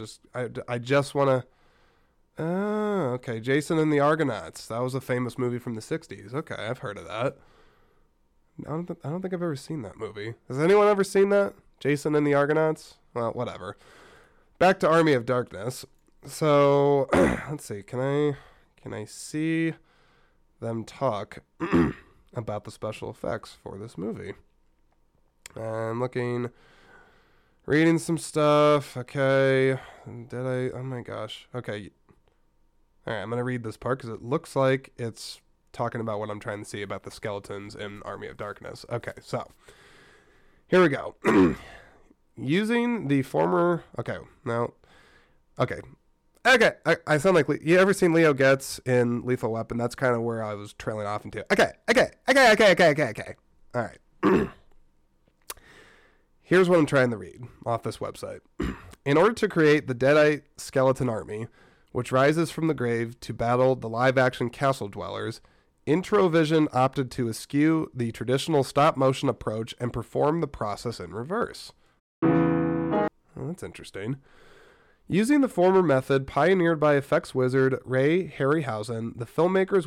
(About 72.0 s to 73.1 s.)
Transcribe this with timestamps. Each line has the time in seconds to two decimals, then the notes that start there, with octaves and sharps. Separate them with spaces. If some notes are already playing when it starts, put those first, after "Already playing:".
72.22 E2 C#3 E3
72.91 D#3 G#3 D#4 G#4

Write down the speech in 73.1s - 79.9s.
Well, that's interesting. Using the former method pioneered by effects wizard Ray Harryhausen, the filmmakers